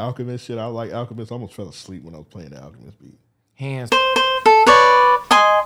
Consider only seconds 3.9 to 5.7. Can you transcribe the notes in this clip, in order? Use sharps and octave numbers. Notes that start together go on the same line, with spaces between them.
C5
C5
A4
B4 C#5 D5
D#5 G#5 C6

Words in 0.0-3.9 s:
Alchemist shit, I like Alchemist. I almost fell asleep when I was playing the Alchemist beat. Hands